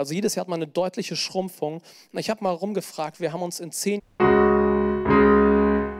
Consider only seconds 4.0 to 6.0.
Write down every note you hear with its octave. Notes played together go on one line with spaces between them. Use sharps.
C#2 C#3 G#3 F#4
C#2 C#3 G#3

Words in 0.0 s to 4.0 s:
Also jedes Jahr hat man eine deutliche Schrumpfung. Und ich habe mal rumgefragt, wir haben uns in zehn